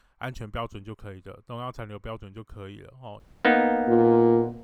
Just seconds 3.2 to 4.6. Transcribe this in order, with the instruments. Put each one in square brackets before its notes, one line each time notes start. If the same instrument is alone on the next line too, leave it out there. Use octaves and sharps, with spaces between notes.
[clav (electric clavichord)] A#3 B3 D#4
[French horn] A#2